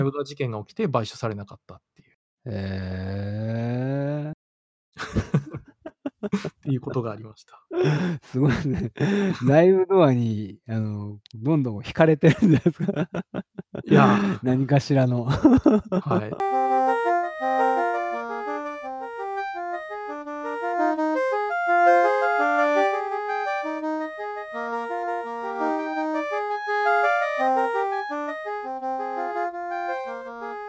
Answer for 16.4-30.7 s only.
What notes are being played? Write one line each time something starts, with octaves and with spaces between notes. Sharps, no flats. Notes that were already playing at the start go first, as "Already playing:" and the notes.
Already playing: G4
C4
C4
A#4
F4
D#5
C4
A#4
F4
D5
A#3
G#4
D4
D5
C4
A#4
G4
G5
F4
D#5
G#4
D4
D4
A#4
F4
D#4
D#4
C5
G#4
F5
F4
C5
G#4
F5
D4
D5
G4
G#4
G#4
G5
D5
D#4
D#4
D#5
G#4
D#5
A#3
A#4
F4
A#4
A#3
G4
D#4
G5
D#4
D5
G#4
G#5
G#4
F5
D5
D#5
C4
A#4
G4
G#5
D4
D#5
G#4
C4
C4
G#4
F4
F4
F4
G5
C5
A#3
A#3
G#4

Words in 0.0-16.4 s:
ブドア事件が起きて買収されなかったっていう。へえ。っていうことがありました。すごいね。ライブドアに、あの、どんどん惹かれてるんじゃないですか？いや。何かしらの。はい。